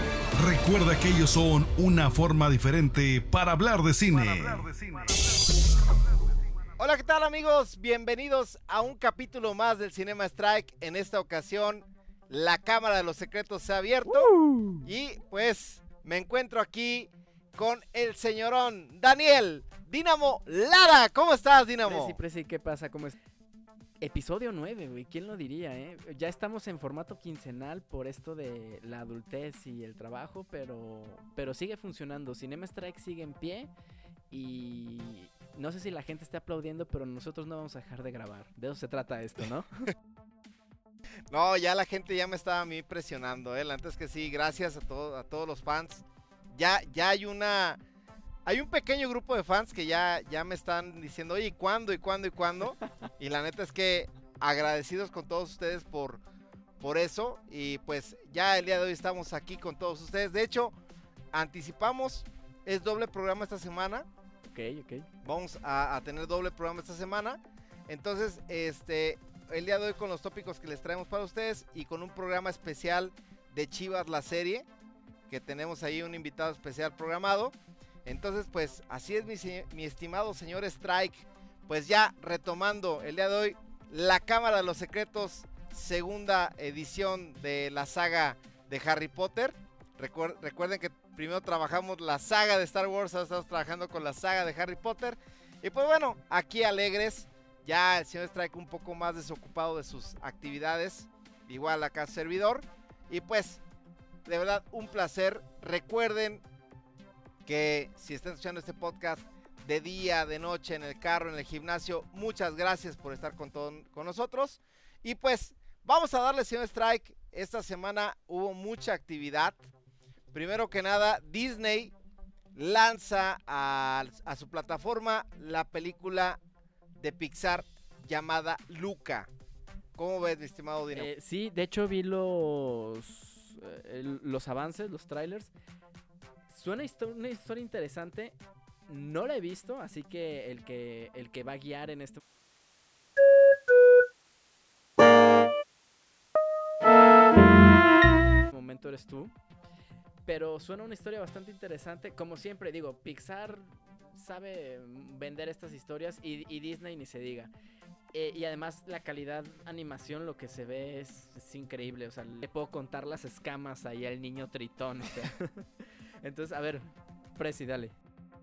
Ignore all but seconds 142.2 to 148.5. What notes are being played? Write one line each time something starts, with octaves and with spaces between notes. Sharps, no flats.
C#5
B4
G#2 A#3 D5
D#5
A#3 A4 E5
F2 G3 A3 E4 F4
B1 A#6